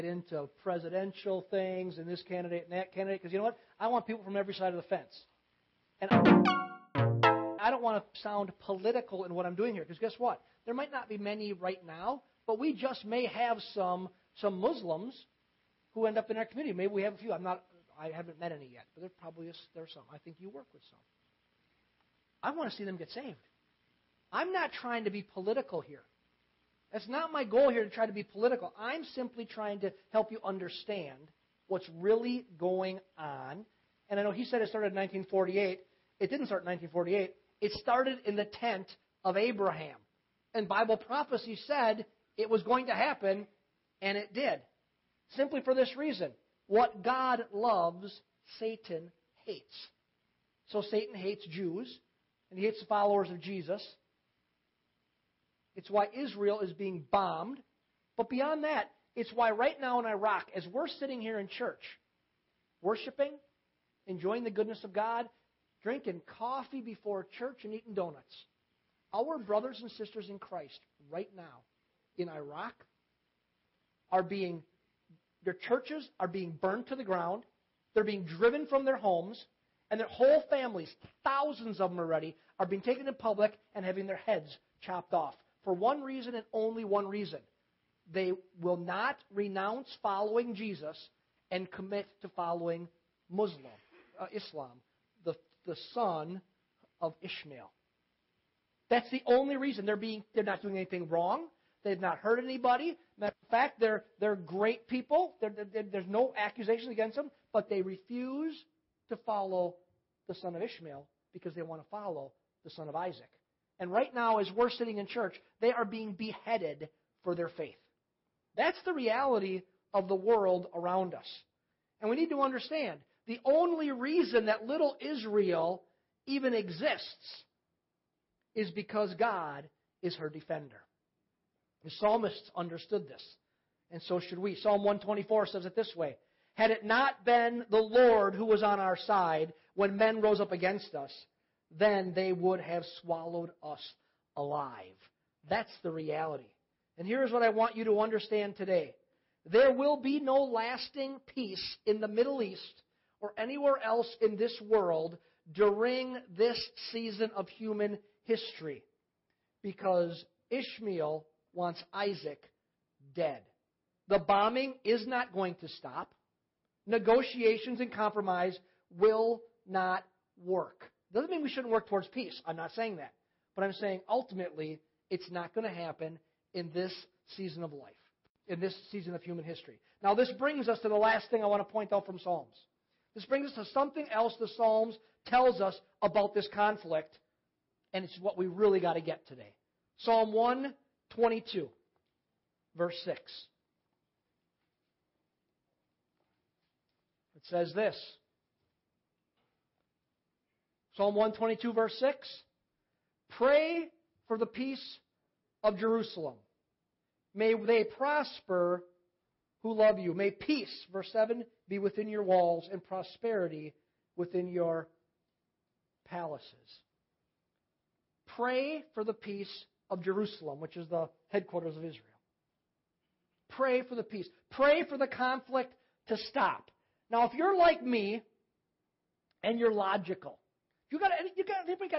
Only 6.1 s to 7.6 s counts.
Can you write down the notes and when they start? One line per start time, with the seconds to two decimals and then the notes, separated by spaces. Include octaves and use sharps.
6.11 A2 C#3 F3 G#3 A#3
6.25 F3 G3 A#3 C#4 D4 F4
6.45 F#5 C#6 F6
6.95 A#2 C#3
7.23 E4 A4 C5 E5 G#5 A#5